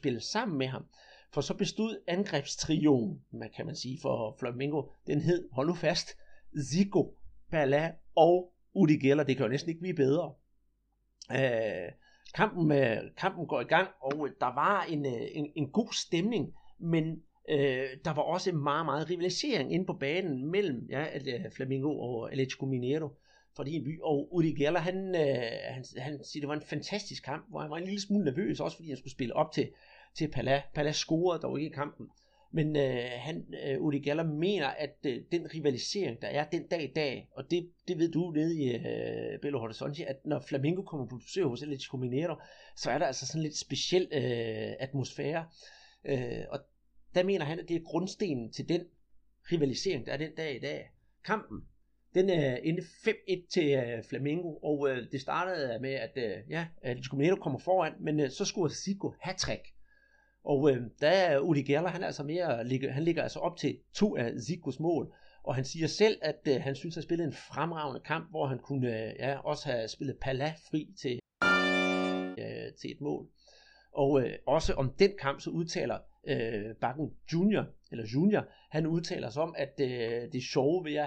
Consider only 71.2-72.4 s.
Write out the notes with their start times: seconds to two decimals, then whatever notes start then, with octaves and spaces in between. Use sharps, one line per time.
71.42 F#2 D5 D6 F6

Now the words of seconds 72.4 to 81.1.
øh, til et mål. Og øh, også om den kamp, så udtaler øh, Bakken Junior, eller Junior, han udtaler sig om, at øh, det sjove ved at